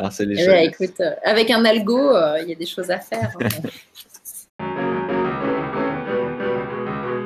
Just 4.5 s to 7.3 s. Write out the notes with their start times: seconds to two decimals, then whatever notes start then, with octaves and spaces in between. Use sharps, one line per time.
4.59 F#2
4.76 C#3 F#3 A#3
4.92 F#2
5.08 C#3 F#3 A#3
5.24 C#2
5.40 C3 E3 A3 C#4
5.57 C#2
5.73 C3 E3 A3 C#4
5.89 E2
6.05 B2 G3 B3
6.22 E2
6.38 B2 G3 B3
6.54 C#2
6.70 B2 G#3
6.86 C#2
7.03 B2 G#3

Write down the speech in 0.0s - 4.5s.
Alors, c'est les eh ben, écoute, avec un algo, il y a des choses à faire. Hein.